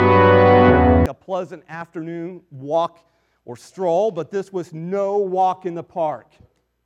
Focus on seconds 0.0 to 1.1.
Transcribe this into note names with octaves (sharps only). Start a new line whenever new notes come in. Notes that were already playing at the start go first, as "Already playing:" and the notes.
Already playing: G2 F#3 B3 F#4 B4
E2 C#3 E3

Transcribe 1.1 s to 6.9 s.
a pleasant afternoon walk or stroll, but this was no walk in the park.